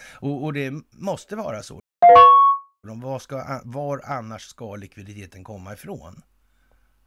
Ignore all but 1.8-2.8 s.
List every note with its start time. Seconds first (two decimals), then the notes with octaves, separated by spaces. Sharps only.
2.02 F5
2.09 B4
2.15 C#6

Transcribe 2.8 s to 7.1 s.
De, var, ska, var annars ska likviditeten komma ifrån?